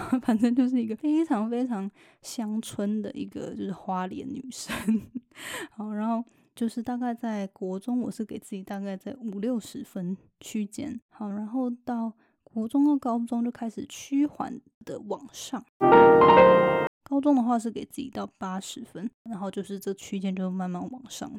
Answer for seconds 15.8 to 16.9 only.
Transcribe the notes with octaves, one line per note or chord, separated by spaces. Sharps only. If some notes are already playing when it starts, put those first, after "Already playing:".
Already playing: C3 F3 D#4 G4 G5
A#4 A#5
C6
A#5
C5 C6